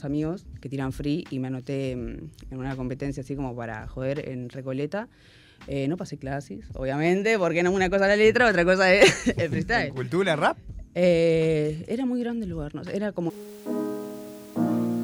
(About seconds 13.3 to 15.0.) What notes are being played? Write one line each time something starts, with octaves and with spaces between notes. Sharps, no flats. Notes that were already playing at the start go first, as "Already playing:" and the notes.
Already playing: G#3
G#3 B3 D#4
A#2 F3 A#3 D#4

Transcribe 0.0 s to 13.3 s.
amigos que tiran free y me anoté mm, en una competencia así como para joder en Recoleta. Eh, no pasé clases, obviamente, porque no una cosa la letra, otra cosa es el freestyle. ¿Cultura rap? Eh, era muy grande el lugar, no era como